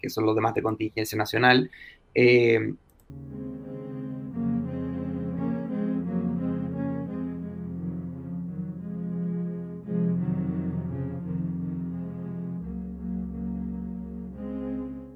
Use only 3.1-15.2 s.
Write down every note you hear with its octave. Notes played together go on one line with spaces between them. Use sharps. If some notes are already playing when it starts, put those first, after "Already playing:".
Already playing: D#2 C#3
G#3 C4
G#3 C4
F2 C#3 F#3 A#3
G#3 C4
A#3 C#4
F2 C#3 G#3 C4
F#3 A#3
G#3 C4
A#3 C#4
F2 C3 G#3 C4
F3 G#3
D#3 F#3
C#3 F3
F2 C3 D#3 F#3
F3 G#3
F2 C3 F3 G#3
D#3 F#3
C#3 F3
F2 C3 D#3
D#3
F3 G#3
C#2 C#3 F#3 A#3
F#3 A#3
F#3 A#3
C#2 C#3
G#3 C4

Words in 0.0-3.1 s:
que son los demás de contingencia nacional. Eh,